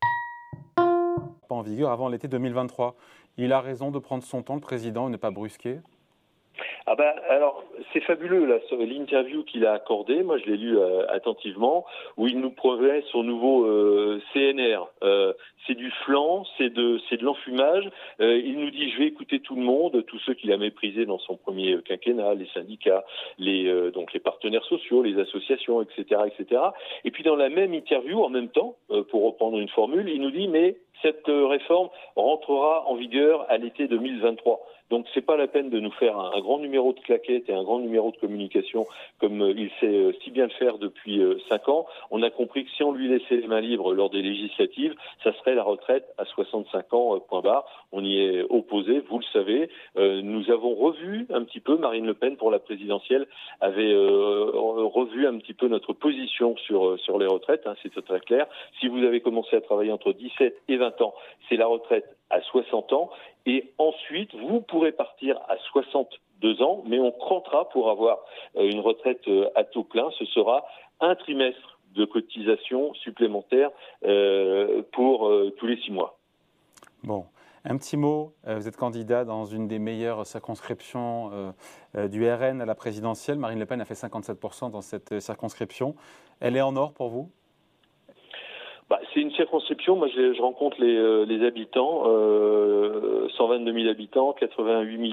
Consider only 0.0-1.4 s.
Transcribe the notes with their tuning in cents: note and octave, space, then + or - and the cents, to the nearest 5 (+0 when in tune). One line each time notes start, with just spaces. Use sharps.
A#5 +40
F4 -10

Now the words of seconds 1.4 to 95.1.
pas en vigueur avant l'été 2023. Il a raison de prendre son temps, le président, et ne pas brusquer ah ben alors c'est fabuleux là l'interview qu'il a accordée. Moi je l'ai lu euh, attentivement où il nous promet son nouveau euh, CNR. Euh, c'est du flanc, c'est de c'est de l'enfumage. il nous dit je vais écouter tout le monde, tous ceux qu'il a méprisés dans son premier quinquennat, les syndicats, les donc les partenaires sociaux, les associations, etc., etc. Et puis dans la même interview, en même temps, pour reprendre une formule, il nous dit mais cette réforme rentrera en vigueur à l'été 2023. Donc c'est pas la peine de nous faire un, grand numéro de claquettes et un grand numéro de communication comme euh, il sait euh, si bien le faire depuis euh, cinq ans. On a compris que si on lui laissait les mains libres lors des législatives, ça serait la retraite à 65 ans, point barre. On y est opposé, vous le savez. nous avons revu un petit peu, Marine Le Pen pour la présidentielle avait revu un petit peu notre position sur sur les retraites, hein, c'est très clair. Si vous avez commencé à travailler entre 17 et 20 c'est la retraite à 60 ans. Et ensuite, vous pourrez partir à 62 ans, mais on comptera pour avoir euh, une retraite euh, à taux plein. Ce sera un trimestre de cotisation supplémentaire euh, pour tous les six mois. Bon. Un petit mot, vous êtes candidat dans une des meilleures circonscriptions du RN à la présidentielle. Marine Le Pen a fait 57% dans cette circonscription. Elle est en or pour vous? Bah, c'est une circonscription. Moi, je, je rencontre les, euh, les habitants, euh, 122 000 habitants, 88